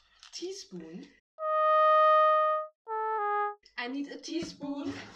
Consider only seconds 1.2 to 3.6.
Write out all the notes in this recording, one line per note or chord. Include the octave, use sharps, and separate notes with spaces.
D#5
A4
G#4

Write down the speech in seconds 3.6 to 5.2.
I need a teaspoon